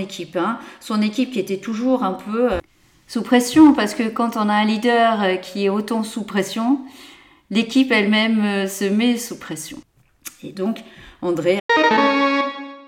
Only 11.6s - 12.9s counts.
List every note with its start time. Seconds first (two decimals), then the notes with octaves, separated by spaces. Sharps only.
11.69 A#4
11.77 D#4
11.84 A#4
11.91 A3
11.98 C#4